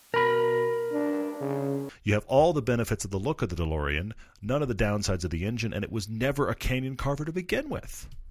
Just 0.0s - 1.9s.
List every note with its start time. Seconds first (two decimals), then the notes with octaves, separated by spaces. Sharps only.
0.14 B2 A#4 B5
0.92 D4
1.41 C#3